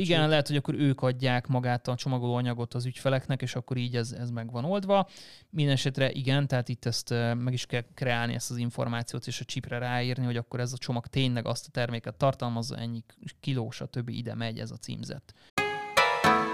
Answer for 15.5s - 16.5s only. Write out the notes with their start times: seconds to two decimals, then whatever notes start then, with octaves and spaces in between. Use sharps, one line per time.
15.58 G#4
15.97 A#4 B4 D5 E5 F5 G#5
16.24 A3 B3 E4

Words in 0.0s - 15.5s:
Igen, csíp. lehet, hogy akkor ők adják magát a csomagolóanyagot az ügyfeleknek, és akkor így ez, ez meg van oldva. Mindenesetre igen, tehát itt ezt meg is kell kreálni ezt az információt, és a csipre ráírni, hogy akkor ez a csomag tényleg azt a terméket tartalmazza, ennyi kiló, stb. ide megy ez a címzet.